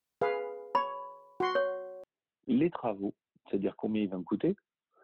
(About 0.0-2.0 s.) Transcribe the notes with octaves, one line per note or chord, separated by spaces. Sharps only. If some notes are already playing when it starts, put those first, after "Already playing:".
G#4 B4 F5
C#5 B5
F#4 C6
C#5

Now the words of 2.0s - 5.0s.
les travaux, c'est-à-dire combien il va me coûter,